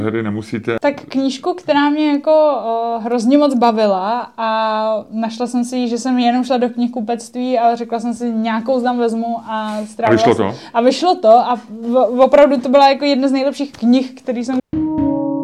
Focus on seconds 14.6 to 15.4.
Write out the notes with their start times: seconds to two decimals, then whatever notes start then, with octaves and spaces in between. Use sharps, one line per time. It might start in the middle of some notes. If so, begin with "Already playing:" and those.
14.73 D#4
14.98 C#4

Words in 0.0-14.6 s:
hry nemusíte. Tak knížku, která mě jako uh, hrozně moc bavila a našla jsem si ji, že jsem jenom šla do knihkupectví a řekla jsem si, nějakou tam vezmu a strávila A vyšlo to? A vyšlo to a v, opravdu to byla jako jedna z nejlepších knih, který jsem